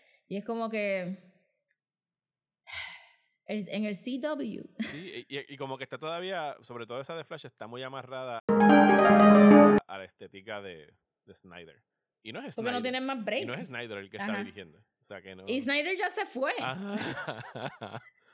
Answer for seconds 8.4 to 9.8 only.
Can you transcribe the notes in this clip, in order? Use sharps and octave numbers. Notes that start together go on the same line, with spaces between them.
G#3 A#4
G#5
D4 G5
G4 G#5
D#5
G#3 F5
D#5
G#3 D5
D4 G#4